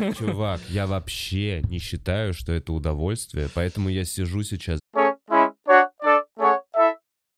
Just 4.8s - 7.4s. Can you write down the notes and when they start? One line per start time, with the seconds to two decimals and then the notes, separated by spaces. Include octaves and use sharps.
4.94 A3 C#4 G#4 C#5
5.30 G#3 C#4 E4
5.66 D4 F#4 C#5 F#5
6.02 D4 A4 D5
6.38 A3 C#4 G#4 C#5 F#5
6.75 E4 A4 E5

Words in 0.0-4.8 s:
Чувак, я вообще не считаю, что это удовольствие, поэтому я сижу сейчас